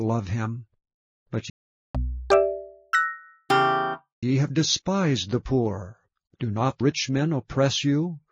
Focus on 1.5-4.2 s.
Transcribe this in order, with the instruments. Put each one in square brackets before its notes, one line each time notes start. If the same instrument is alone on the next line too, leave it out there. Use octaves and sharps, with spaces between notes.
[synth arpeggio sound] B1
G4 D5 E5
E6 F#6 A#6
[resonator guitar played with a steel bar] E2 C#3 G4